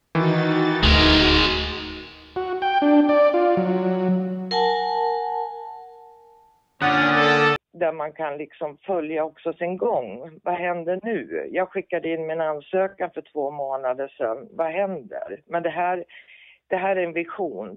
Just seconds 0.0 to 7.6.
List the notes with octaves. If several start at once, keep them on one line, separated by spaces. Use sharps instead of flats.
D#3 E3 D#4 F#4 A6
D1 D2 G#3 A#4
F#4
G5
D4
D5
F4
F#3
A#4 F#5 G#5 A5
A#2 D3 C#4 D5 F#5 D#6
A4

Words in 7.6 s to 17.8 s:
där man kan liksom följa också sin gång. Vad händer nu? Jag skickade in min ansökan för två månader sedan. Vad händer? Men det här, det här är en vision.